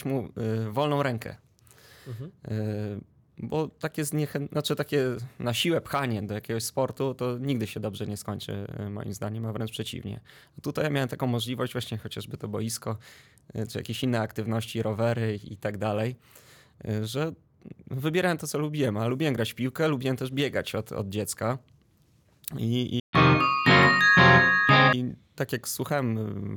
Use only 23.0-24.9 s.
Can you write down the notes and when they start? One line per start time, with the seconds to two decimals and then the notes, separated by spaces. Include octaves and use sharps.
23.15 F2 C3 D#3 C#6
23.40 D#6
23.66 F2 C#3 F#3 A#3 F4 A#6
23.83 A#6
24.01 G#6
24.17 F2 C3 F#3 C4 F4
24.69 C#3 G#3 C4 D#6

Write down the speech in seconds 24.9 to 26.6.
I tak jak słuchałem